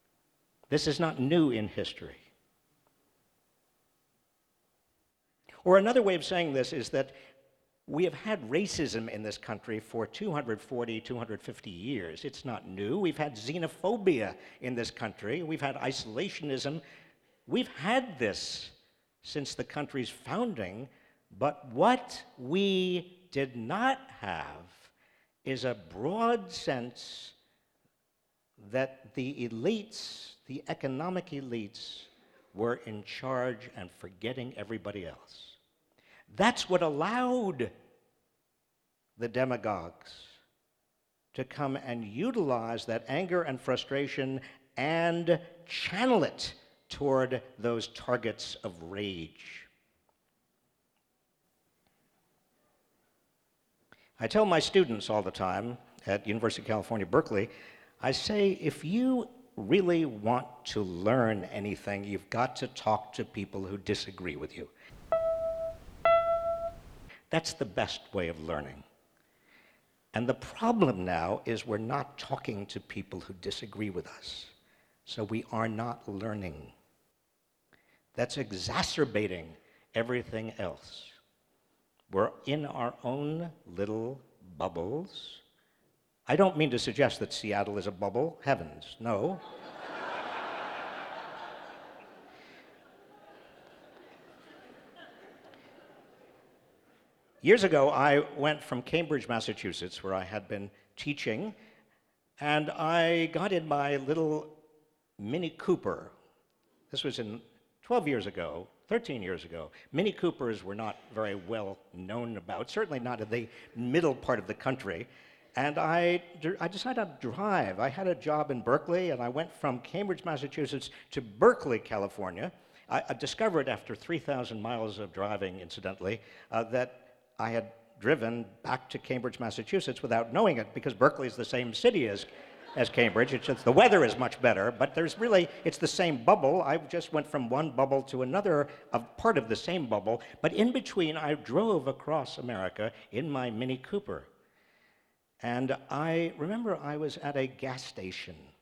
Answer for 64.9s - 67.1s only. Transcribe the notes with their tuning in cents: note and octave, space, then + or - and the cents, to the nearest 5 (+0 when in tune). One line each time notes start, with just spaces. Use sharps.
E5 -10
E5 +30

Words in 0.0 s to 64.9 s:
this is not new in history. Or another way of saying this is that we have had racism in this country for 240, 250 years. It's not new. We've had xenophobia in this country. We've had isolationism. We've had this since the country's founding. But what we did not have is a broad sense that the elites, the economic elites, were in charge and forgetting everybody else. That's what allowed the demagogues to come and utilize that anger and frustration and channel it toward those targets of rage. I tell my students all the time at University of California, Berkeley, I say if you really want to learn anything, you've got to talk to people who disagree with you.